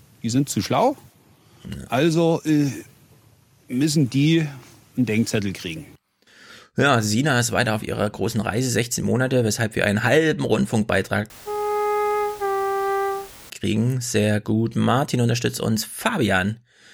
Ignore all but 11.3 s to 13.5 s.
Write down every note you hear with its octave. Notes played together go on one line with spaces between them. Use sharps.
G#4
G4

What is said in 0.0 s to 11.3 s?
Die sind zu schlau. Also äh, müssen die einen Denkzettel kriegen. Ja, Sina ist weiter auf ihrer großen Reise, 16 Monate, weshalb wir einen halben Rundfunkbeitrag